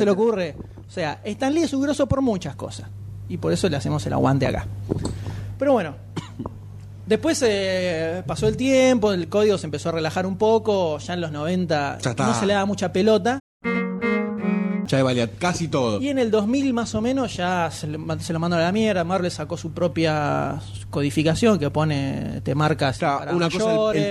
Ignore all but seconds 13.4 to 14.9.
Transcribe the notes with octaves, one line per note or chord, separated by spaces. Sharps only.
F#3 A#3
G#3 A#3
F#3 G#3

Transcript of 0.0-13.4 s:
se le ocurre? O sea, Stan Lee es un grosso por muchas cosas. Y por eso le hacemos el aguante acá. Pero bueno, después eh, pasó el tiempo, el código se empezó a relajar un poco, ya en los 90 Ya está. no se le daba mucha pelota.